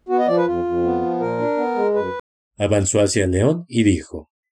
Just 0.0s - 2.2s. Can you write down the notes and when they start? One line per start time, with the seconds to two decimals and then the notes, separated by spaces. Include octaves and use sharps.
0.09 B3 F#4
0.19 D#5
0.27 F3 D5
0.37 B4
0.46 F2 F4
0.64 F2
0.84 B3
1.02 F3
1.20 A#2 A#4
1.38 D4
1.57 B3
1.75 G#3
1.94 F#2 B4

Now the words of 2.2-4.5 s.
Avanzó hacia el león y dijo